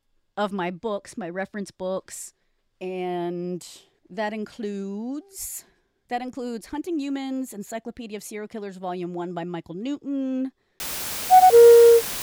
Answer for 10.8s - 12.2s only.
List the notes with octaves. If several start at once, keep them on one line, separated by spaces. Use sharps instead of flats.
F#5
F#5
A#4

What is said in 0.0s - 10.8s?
of my books, my reference books, and that includes that includes Hunting Humans, Encyclopedia of Serial Killers, Volume 1 by Michael Newton,